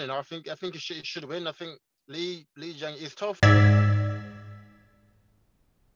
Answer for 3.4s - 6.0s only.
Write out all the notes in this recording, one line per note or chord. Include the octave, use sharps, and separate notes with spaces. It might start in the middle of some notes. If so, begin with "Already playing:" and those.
G#2 D5 E6 G#6 B6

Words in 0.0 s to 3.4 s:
You know, I think I think he should, he should win. I think Lee Li Jiang is tough.